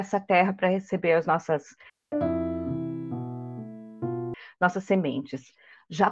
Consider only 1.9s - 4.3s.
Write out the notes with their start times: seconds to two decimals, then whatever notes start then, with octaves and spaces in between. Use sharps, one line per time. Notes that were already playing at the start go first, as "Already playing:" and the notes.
2.12 D4
2.21 F2 E4
2.66 C3 E3
3.11 B2
3.57 A3
4.02 B2 F4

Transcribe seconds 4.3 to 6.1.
nossas sementes. Já